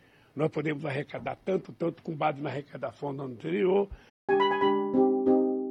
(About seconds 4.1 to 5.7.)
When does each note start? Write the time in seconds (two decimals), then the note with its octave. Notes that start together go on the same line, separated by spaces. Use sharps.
4.29 G#3 D4 G4 G#5
4.40 B5
4.51 G#5
4.61 G#3 D4 G4 B5
4.94 C4 D#4 G4
5.26 C4 D#4 G4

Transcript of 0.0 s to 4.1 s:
Nós podemos arrecadar tanto, tanto com base na arrecadação do ano anterior,